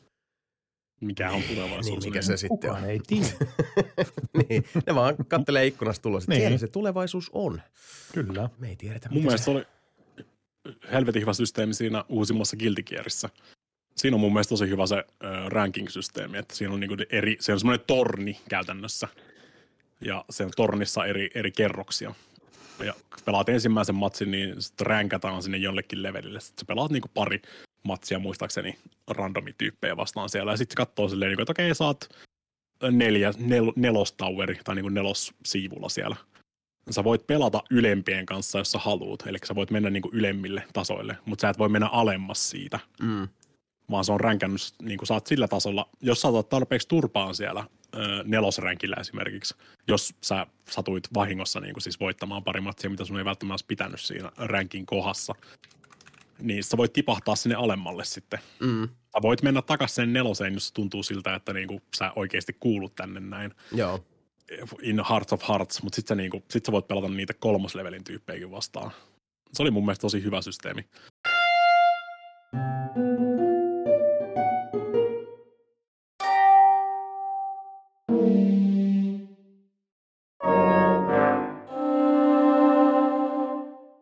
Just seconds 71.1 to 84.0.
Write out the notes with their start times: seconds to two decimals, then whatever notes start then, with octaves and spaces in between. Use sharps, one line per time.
71.26 F5
72.53 C3
72.95 B3
73.18 B3
73.38 F4
73.86 D5
74.20 G4
74.36 F#5
74.73 G#4
74.94 A#4
76.20 G4 A#5
78.09 G3 A3 A#3 E4
80.42 G1 F#2 A#4 C#5 D#5 A#5
81.05 G#1 D3
81.74 C4 D4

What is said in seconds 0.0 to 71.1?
Mikä on tulevaisuus. Niin, mikä se sitten on. Ei tiedä. niin, ne vaan kattelee ikkunasta tulossa, että Niin. siellä se tulevaisuus on. Kyllä. Me ei tiedetä, Mun mielestä se... oli helvetin hyvä systeemi siinä uusimmassa Guilty Gearissa. Siinä on mun mielestä tosi hyvä se äh, ranking-systeemi, että siinä on niinku eri, se on semmoinen torni käytännössä. Ja se on tornissa eri, eri kerroksia. Ja pelaat ensimmäisen matsin, niin sit ränkätään sinne jollekin levelille. Sitten sä pelaat niinku pari matsia muistaakseni randomityyppejä vastaan siellä. Ja sitten se katsoo silleen, niinku, että okei, sä oot neljä, nel, nelostoweri tai niinku nelossiivulla siellä. Sä voit pelata ylempien kanssa, jos sä haluut. Eli sä voit mennä niinku ylemmille tasoille, mutta sä et voi mennä alemmas siitä. Mm. Vaan se on ränkännyt, niin kuin sä oot sillä tasolla, jos sä otat tarpeeksi turpaan siellä nelosränkillä esimerkiksi, jos sä satuit vahingossa niin kuin siis voittamaan pari matsia, mitä sun ei välttämättä olisi pitänyt siinä ränkin kohdassa, niin sä voit tipahtaa sinne alemmalle sitten. Mm. Sä voit mennä takaisin sen neloseen, jos tuntuu siltä, että niin kuin sä oikeasti kuulut tänne näin Joo. in Hearts of Hearts, mutta sitten sä, niinku, sit sä voit pelata niitä kolmoslevelin tyyppejäkin vastaan. Se oli mun mielestä tosi hyvä systeemi.